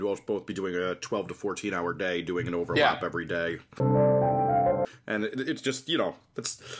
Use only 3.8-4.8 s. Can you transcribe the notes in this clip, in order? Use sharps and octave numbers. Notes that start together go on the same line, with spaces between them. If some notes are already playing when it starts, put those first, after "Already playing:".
Already playing: C3 G3 D4 A4 C5
D5
G5
F5
C5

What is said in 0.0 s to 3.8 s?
both both be doing a twelve to fourteen hour day, doing an overlap Yeah. every day,